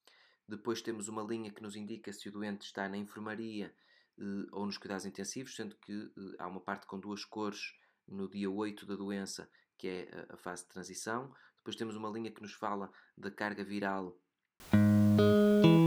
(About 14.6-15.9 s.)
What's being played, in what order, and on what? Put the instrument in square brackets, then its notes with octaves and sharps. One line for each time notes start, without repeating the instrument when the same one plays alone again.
[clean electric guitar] G#2
G#3
E3